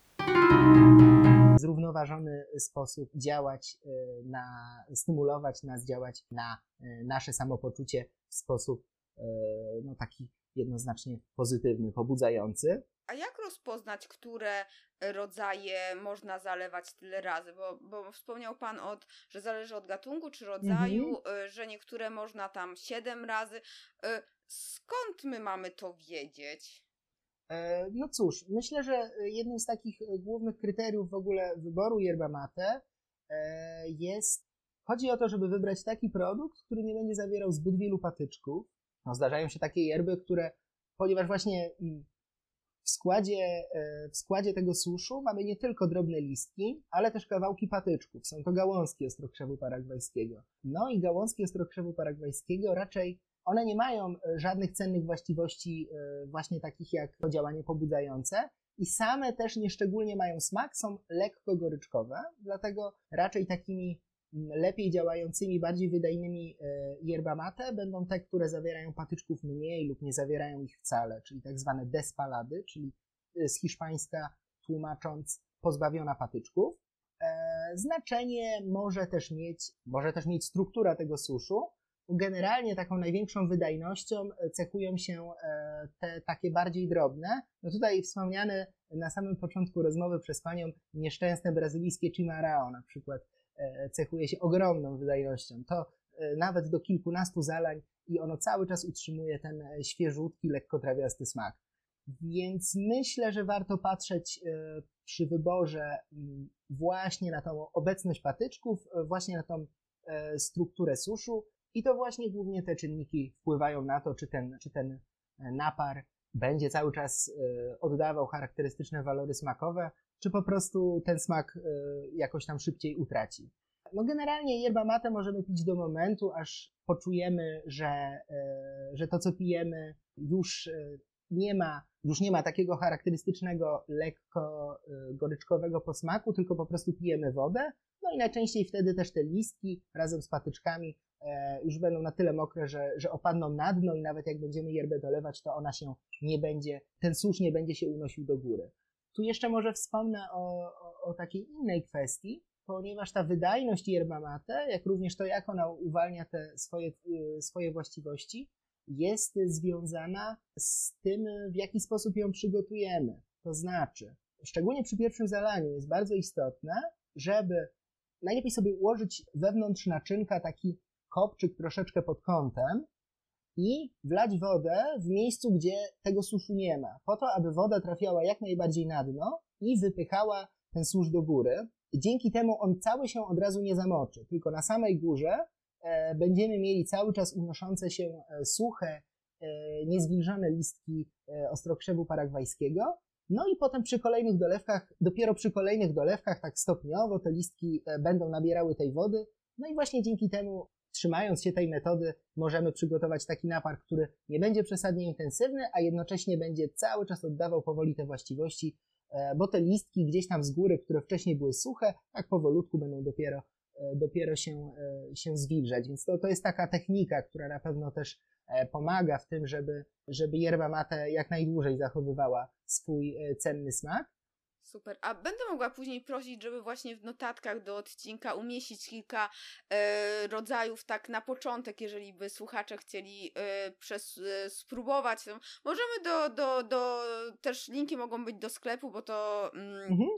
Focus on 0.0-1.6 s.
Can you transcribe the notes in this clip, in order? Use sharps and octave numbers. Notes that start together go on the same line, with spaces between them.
G4
F#4
F4
E4
C2 D#4
B2 G#3
C2
B2 G#3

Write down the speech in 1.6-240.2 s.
zrównoważony sposób działać e, na, stymulować nas, działać na nasze samopoczucie w sposób no, taki jednoznacznie pozytywny, pobudzający. A jak rozpoznać, które rodzaje można zalewać tyle razy? Bo, bo wspomniał Pan, od, że zależy od gatunku czy rodzaju, mhm. że niektóre można tam siedem razy. Skąd my mamy to wiedzieć? E, no cóż, myślę, że jednym z takich głównych kryteriów w ogóle wyboru yerba mate e, jest, chodzi o to, żeby wybrać taki produkt, który nie będzie zawierał zbyt wielu patyczków. No, zdarzają się takie yerby, które, ponieważ właśnie mm, w składzie, e, w składzie tego suszu mamy nie tylko drobne listki, ale też kawałki patyczków. Są to gałązki ostrokrzewu paragwajskiego. No i gałązki ostrokrzewu paragwajskiego raczej one nie mają e, żadnych cennych właściwości, e, właśnie takich jak działanie pobudzające, i same też nieszczególnie mają smak, są lekko goryczkowe, dlatego raczej takimi lepiej działającymi, bardziej wydajnymi e, yerba mate będą te, które zawierają patyczków mniej lub nie zawierają ich wcale, czyli tak zwane despalady, czyli z hiszpańska tłumacząc pozbawiona patyczków. Znaczenie może też mieć, może też mieć struktura tego suszu, generalnie taką największą wydajnością cechują się e, te takie bardziej drobne. No tutaj wspomniane na samym początku rozmowy przez panią nieszczęsne brazylijskie Chimarao na przykład e, cechuje się ogromną wydajnością. To e, nawet do kilkunastu zalań i ono cały czas utrzymuje ten świeżutki, lekko trawiasty smak. Więc myślę, że warto patrzeć przy wyborze mm, właśnie na tą obecność patyczków, właśnie na tą strukturę suszu, i to właśnie głównie te czynniki wpływają na to, czy ten, czy ten e, napar będzie cały czas e, oddawał charakterystyczne walory smakowe, czy po prostu ten smak e, jakoś tam szybciej utraci. No generalnie yerba mate możemy pić do momentu, aż poczujemy, że, że to co pijemy już nie ma, już nie ma takiego charakterystycznego, lekko goryczkowego posmaku, tylko po prostu pijemy wodę. No i najczęściej wtedy też te listki razem z patyczkami E, już będą na tyle mokre, że, że opadną na dno i nawet jak będziemy yerbę dolewać, to ona się nie będzie, ten susz nie będzie się unosił do góry. Tu jeszcze może wspomnę o, o, o takiej innej kwestii, ponieważ ta wydajność yerba mate, jak również to, jak ona uwalnia te swoje, y, swoje właściwości, jest związana z tym, w jaki sposób ją przygotujemy. To znaczy, szczególnie przy pierwszym zalaniu jest bardzo istotne, żeby najlepiej sobie ułożyć wewnątrz naczynka taki kopczyk troszeczkę pod kątem i wlać wodę w miejscu, gdzie tego suszu nie ma, po to, aby woda trafiała jak najbardziej na dno i wypychała ten susz do góry. Dzięki temu on cały się od razu nie zamoczy, tylko na samej górze e, będziemy mieli cały czas unoszące się e, suche, e, niezwilżone listki ostrokrzewu paragwajskiego. No i potem przy kolejnych dolewkach, dopiero przy kolejnych dolewkach, tak stopniowo te listki będą nabierały tej wody. No i właśnie dzięki temu trzymając się tej metody, możemy przygotować taki napar, który nie będzie przesadnie intensywny, a jednocześnie będzie cały czas oddawał powoli te właściwości, e, bo te listki gdzieś tam z góry, które wcześniej były suche, tak powolutku będą dopiero, e, dopiero się, e, się zwilżać. Więc to, to jest taka technika, która na pewno też pomaga w tym, żeby, żeby yerba mate jak najdłużej zachowywała swój cenny smak. Super. A będę mogła później prosić, żeby właśnie w notatkach do odcinka umieścić kilka e, rodzajów tak na początek, jeżeli by słuchacze chcieli e, przez, e, spróbować. To możemy do, do, do, też linki mogą być do sklepu, bo to mm, mhm.